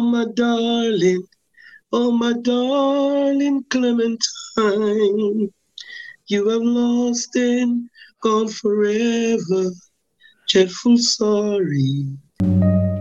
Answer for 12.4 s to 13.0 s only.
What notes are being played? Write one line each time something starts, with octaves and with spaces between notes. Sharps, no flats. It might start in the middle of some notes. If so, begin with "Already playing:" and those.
Already playing: G2 F#3
D#5